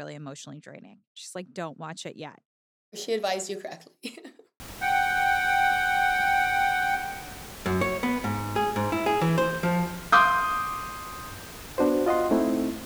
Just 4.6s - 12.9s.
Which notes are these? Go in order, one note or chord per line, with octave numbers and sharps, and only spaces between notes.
F#5 G5
F#2
C#5
B3
G#2
G#4
G#2
E4
G#4
E3
C5
F3
C6 D6 D#6 G6
B3 D4 F#4 C5
F4 D#5 F#5 C6
A3 C4 D#4 E4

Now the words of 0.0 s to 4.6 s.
really emotionally draining. She's like, don't watch it yet. She advised you correctly.